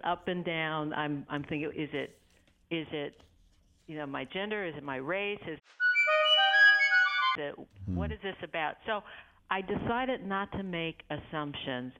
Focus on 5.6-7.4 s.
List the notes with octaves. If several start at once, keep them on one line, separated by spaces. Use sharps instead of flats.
F#6
D7
D#5
F#7
G5
G#6
C#7
F#6
D6
C6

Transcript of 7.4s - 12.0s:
it Hmm. what is this about? So I decided not to make assumptions